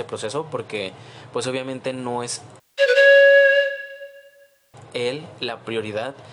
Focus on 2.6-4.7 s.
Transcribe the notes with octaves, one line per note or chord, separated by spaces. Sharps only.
C#5
B4
C#5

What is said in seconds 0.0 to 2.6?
proceso porque pues obviamente no es